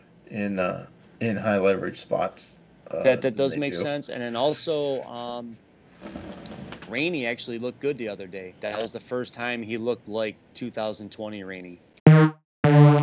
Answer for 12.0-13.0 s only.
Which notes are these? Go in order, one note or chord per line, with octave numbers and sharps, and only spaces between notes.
D#3
D3